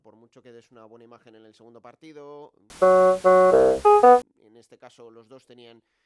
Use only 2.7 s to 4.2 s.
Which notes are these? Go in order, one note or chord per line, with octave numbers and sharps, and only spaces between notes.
F#3
F#3
C2
G#4
B3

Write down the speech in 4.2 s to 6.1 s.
en este caso los dos tenían